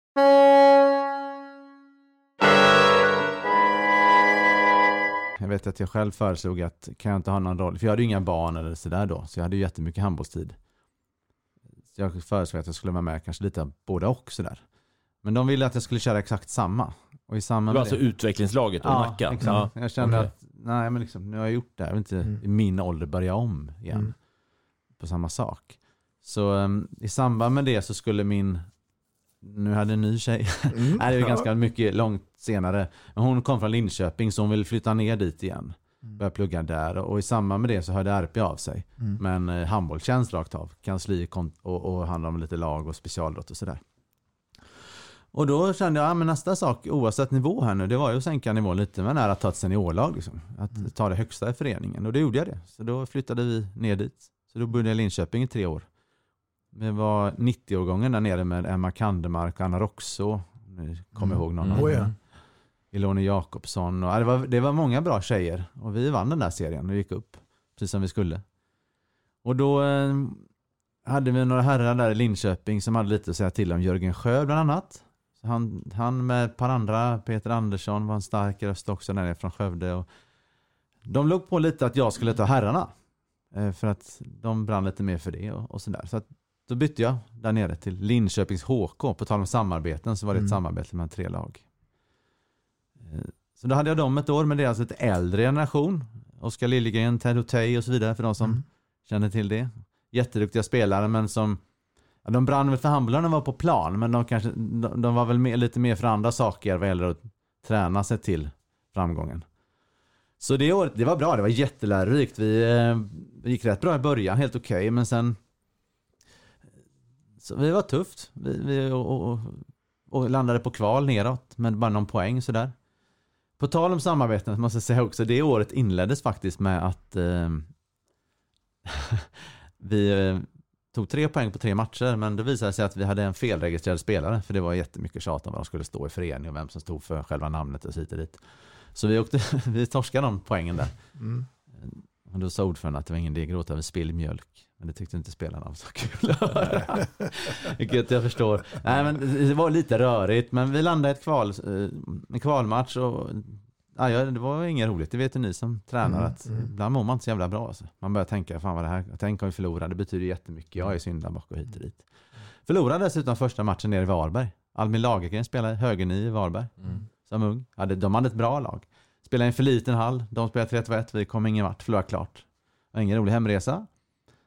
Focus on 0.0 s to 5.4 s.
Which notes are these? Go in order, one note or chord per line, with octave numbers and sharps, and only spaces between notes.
C#4
G2 D3 A#4 B4 C#5 E5 A#5
E2 G#2 G#3 D5 G#5 B5